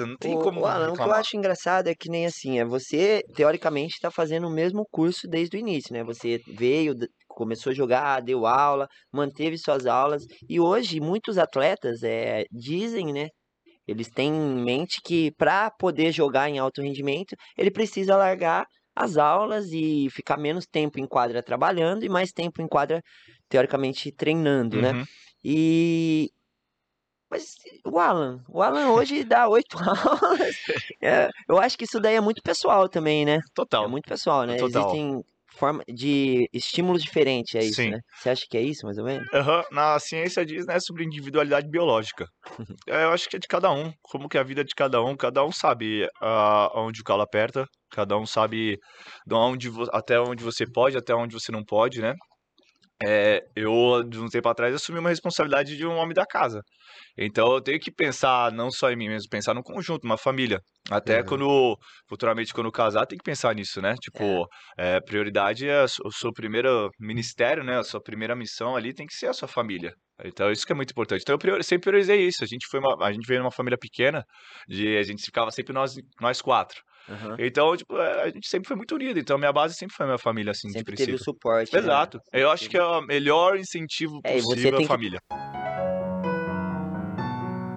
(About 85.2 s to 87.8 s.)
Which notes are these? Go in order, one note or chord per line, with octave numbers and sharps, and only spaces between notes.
C#2 G#5
C#2 F#5
E5
F#2 C#5
F#2
E3 B4
F#2
D#3
G#2
B2 A5
F#3